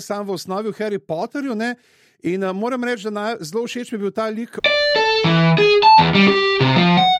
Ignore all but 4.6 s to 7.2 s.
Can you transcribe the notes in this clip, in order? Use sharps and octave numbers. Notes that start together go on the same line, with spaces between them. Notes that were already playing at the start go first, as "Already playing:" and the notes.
D5
A4
E3
G#4
A5
E2
G3
G4
C3
F3
F#5